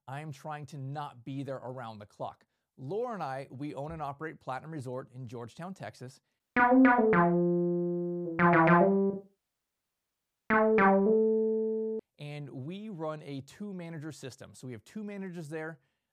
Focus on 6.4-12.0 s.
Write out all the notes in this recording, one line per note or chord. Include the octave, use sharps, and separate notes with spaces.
B3
C4
B3
A3
F3
E3
F3
E3
F3
G3
A3
G3
A3